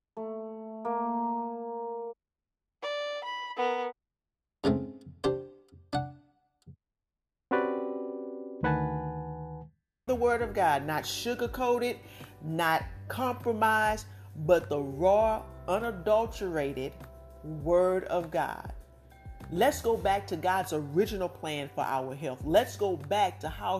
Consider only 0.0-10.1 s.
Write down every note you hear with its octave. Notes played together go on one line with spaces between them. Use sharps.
A3
A#3
D5
B5
B3 A#4
G#2 C#3 A3 C4
D4 G4 C5
D4 F#5
C4 C#4 F#4 G4 B4 D5
D2 D#3 B4 F#5 G#5 A5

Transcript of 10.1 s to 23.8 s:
the Word of God, not sugar coated, not compromised, but the raw, unadulterated Word of God. Let's go back to God's original plan for our health. Let's go back to how